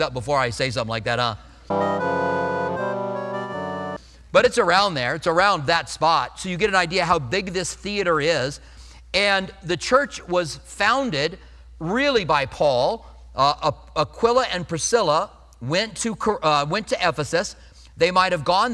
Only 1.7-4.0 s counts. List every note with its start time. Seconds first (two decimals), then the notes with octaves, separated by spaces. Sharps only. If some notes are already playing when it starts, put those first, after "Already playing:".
Already playing: G2 E3 G3
1.80 D#5
1.99 F#2 C#3 F3 B4
2.75 B2 G3 C5
3.14 C#5
3.33 D5
3.52 F#2 D3 F#3